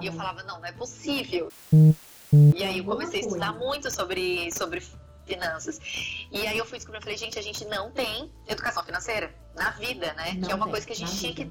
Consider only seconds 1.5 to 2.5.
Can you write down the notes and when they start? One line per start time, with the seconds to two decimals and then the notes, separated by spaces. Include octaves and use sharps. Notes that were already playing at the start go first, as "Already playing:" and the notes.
1.72 D#3
2.32 D3